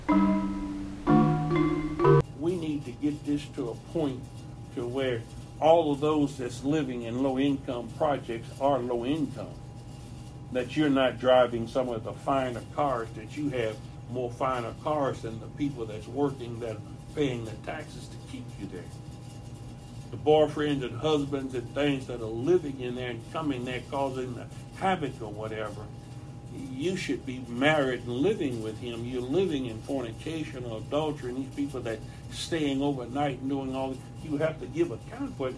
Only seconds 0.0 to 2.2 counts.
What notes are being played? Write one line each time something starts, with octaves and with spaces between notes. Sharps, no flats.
G3 D4 D#4
D#3 A3 D4 F4
F4
D#4
F4
D3 G4